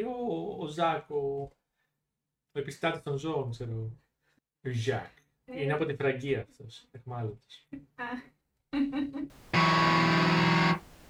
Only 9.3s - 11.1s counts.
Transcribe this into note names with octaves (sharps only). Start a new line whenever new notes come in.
E3 F#3